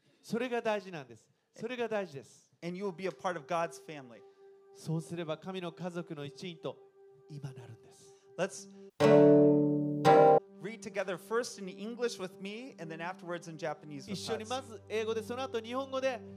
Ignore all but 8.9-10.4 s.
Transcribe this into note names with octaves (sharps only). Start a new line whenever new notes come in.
D3 F#3 A3
D#3 G3 C4 E4